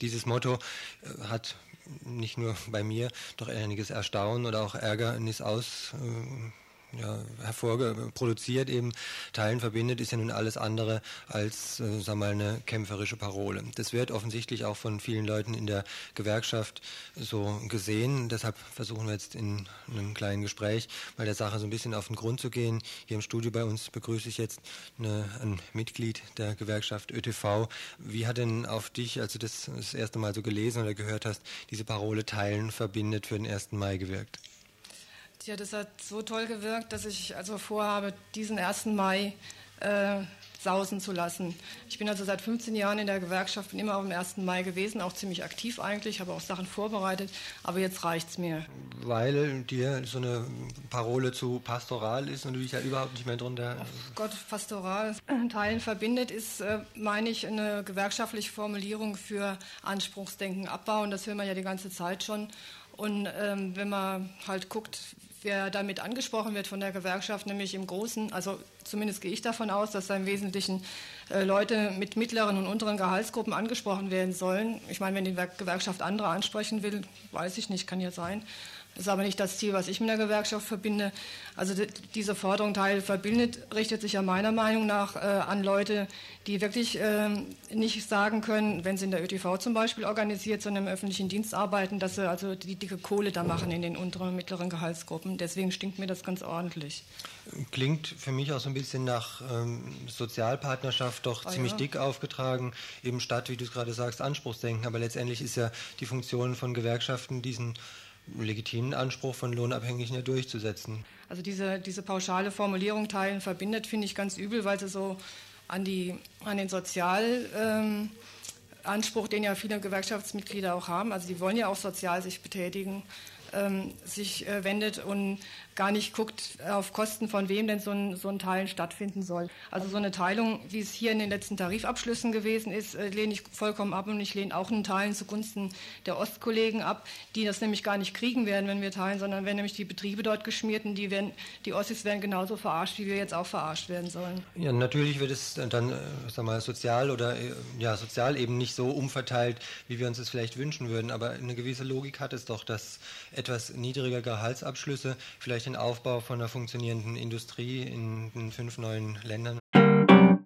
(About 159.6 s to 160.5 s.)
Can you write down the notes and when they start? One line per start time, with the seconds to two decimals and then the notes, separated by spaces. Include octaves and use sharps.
159.75 D3 G3 A#3
160.09 F#2 C3 G3 D4 G4 C#5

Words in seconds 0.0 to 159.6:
Dieses Motto äh, hat nicht nur bei mir doch einiges Erstaunen oder auch Ärgernis aus. Äh, ja, hervorproduziert, eben Teilen verbindet, ist ja nun alles andere als, äh, wir mal, eine kämpferische Parole. Das wird offensichtlich auch von vielen Leuten in der Gewerkschaft so gesehen. Deshalb versuchen wir jetzt in einem kleinen Gespräch mal der Sache so ein bisschen auf den Grund zu gehen. Hier im Studio bei uns begrüße ich jetzt eine, ein Mitglied der Gewerkschaft ÖTV. Wie hat denn auf dich, als du das das erste Mal so gelesen oder gehört hast, diese Parole Teilen verbindet für den 1. Mai gewirkt? Ja, das hat so toll gewirkt, dass ich also vorhabe, diesen 1. Mai äh, sausen zu lassen. Ich bin also seit 15 Jahren in der Gewerkschaft, bin immer auf dem 1. Mai gewesen, auch ziemlich aktiv eigentlich, habe auch Sachen vorbereitet, aber jetzt reicht es mir. Weil dir so eine Parole zu pastoral ist und du dich ja überhaupt nicht mehr drunter... Oh Gott, pastoral. Teilen verbindet ist, äh, meine ich, eine gewerkschaftliche Formulierung für Anspruchsdenken abbauen. Das will man ja die ganze Zeit schon. Und ähm, wenn man halt guckt, wer damit angesprochen wird von der Gewerkschaft, nämlich im Großen, also zumindest gehe ich davon aus, dass da im Wesentlichen äh, Leute mit mittleren und unteren Gehaltsgruppen angesprochen werden sollen. Ich meine, wenn die Gewerkschaft andere ansprechen will, weiß ich nicht, kann ja sein. Das ist aber nicht das Ziel, was ich mit der Gewerkschaft verbinde. Also die, diese Forderung Teil verbindet, richtet sich ja meiner Meinung nach äh, an Leute, die wirklich äh, nicht sagen können, wenn sie in der ÖTV zum Beispiel organisiert, sondern im öffentlichen Dienst arbeiten, dass sie also die dicke Kohle da machen in den unteren und mittleren Gehaltsgruppen. Deswegen stinkt mir das ganz ordentlich. Klingt für mich auch so ein bisschen nach ähm, Sozialpartnerschaft doch ah, ziemlich ja. dick aufgetragen, eben statt, wie du es gerade sagst, Anspruchsdenken. Aber letztendlich ist ja die Funktion von Gewerkschaften diesen legitimen Anspruch von Lohnabhängigen ja durchzusetzen. Also diese, diese pauschale Formulierung teilen verbindet, finde ich ganz übel, weil sie so an, die, an den Sozialanspruch, ähm, den ja viele Gewerkschaftsmitglieder auch haben, also die wollen ja auch sozial sich betätigen, ähm, sich äh, wendet und gar nicht guckt, auf Kosten von wem denn so ein, so ein Teilen stattfinden soll. Also so eine Teilung, wie es hier in den letzten Tarifabschlüssen gewesen ist, äh, lehne ich vollkommen ab und ich lehne auch einen Teilen zugunsten der Ostkollegen ab, die das nämlich gar nicht kriegen werden, wenn wir teilen, sondern wenn nämlich die Betriebe dort geschmiert und die, werden, die Ossis werden genauso verarscht, wie wir jetzt auch verarscht werden sollen. Ja, natürlich wird es dann, äh, sag mal, sozial oder äh, ja, sozial eben nicht so umverteilt, wie wir uns es vielleicht wünschen würden, aber eine gewisse Logik hat es doch, dass etwas niedriger Gehaltsabschlüsse vielleicht den Aufbau von einer funktionierenden Industrie in den fünf neuen Ländern